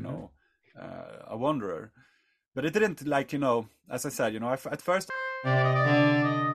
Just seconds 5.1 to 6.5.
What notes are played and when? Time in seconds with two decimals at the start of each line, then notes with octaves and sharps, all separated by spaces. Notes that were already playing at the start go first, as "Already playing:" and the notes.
Already playing: C5
5.44 C3 D5
5.55 D5
5.64 D#5
5.75 D5
5.85 D3
6.24 D#5